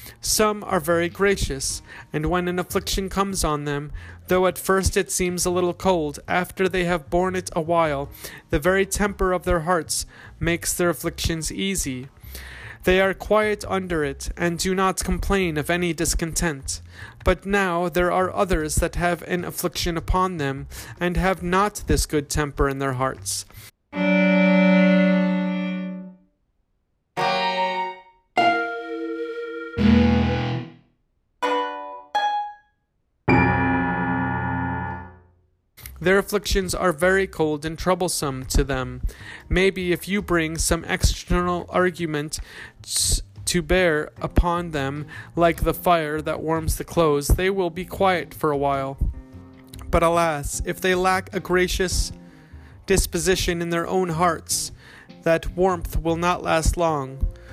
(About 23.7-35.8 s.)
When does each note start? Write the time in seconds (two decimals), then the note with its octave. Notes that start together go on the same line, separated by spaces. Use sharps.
23.94 F#3 D4
27.17 F#3 A#3 F#4 G4 A#5
28.38 E4 A#4 F5
29.78 E2 B2 E3 G#3 A#3 B4
31.43 D4 F#4 B4
32.15 G#5
33.28 B1 F2 D7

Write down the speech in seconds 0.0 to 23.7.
Some are very gracious, and when an affliction comes on them, though at first it seems a little cold, after they have borne it a while, the very temper of their hearts makes their afflictions easy. They are quiet under it, and do not complain of any discontent. But now there are others that have an affliction upon them, and have not this good temper in their hearts.